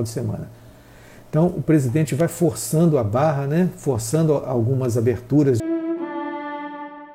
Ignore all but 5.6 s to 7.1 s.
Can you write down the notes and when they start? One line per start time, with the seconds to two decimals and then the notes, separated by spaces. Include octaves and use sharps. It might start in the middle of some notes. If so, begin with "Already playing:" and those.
Already playing: E4
5.99 D4